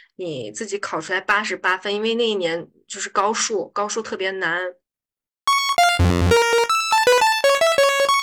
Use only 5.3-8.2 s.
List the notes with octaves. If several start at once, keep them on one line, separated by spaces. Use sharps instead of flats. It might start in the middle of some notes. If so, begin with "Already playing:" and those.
C#6
F5
F2
A#4
E6
A5
B4
A5
C#5
E5
C#5
C#6